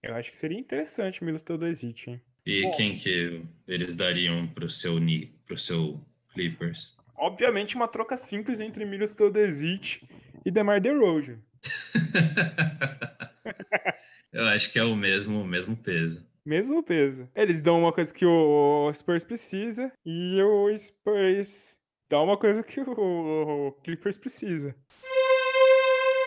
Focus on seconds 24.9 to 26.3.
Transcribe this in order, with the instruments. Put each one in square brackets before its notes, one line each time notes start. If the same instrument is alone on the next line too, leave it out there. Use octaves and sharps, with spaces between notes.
[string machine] C5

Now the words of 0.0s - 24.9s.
Eu acho que seria interessante o Milos Teodosic, hein? E Bom. quem que eles dariam pro seu, Ni- pro seu Clippers? Obviamente uma troca simples entre Milos Teodosic e DeMar DeRozan. Eu acho que é o mesmo, o mesmo peso. Mesmo peso. Eles dão uma coisa que o Spurs precisa e o Spurs dá uma coisa que o Clippers precisa.